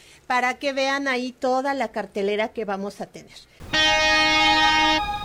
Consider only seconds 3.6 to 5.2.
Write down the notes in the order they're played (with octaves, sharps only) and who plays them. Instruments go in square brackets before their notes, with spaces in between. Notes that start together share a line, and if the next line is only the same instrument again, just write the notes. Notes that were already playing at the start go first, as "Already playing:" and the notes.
[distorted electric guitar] D#4 [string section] G#5 D#6